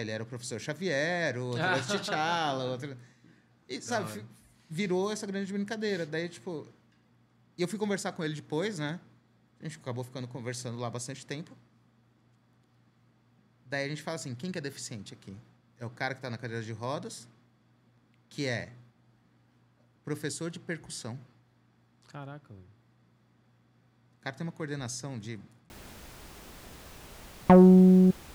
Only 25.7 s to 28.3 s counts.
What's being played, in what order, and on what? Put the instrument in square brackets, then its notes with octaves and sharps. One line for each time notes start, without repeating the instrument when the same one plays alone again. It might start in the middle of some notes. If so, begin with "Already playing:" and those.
[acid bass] F#3